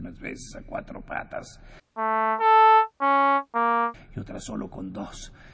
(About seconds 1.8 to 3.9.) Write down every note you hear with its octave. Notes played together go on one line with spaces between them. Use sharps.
A3
A4
C#4
A#3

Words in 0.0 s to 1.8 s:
unas veces a cuatro patas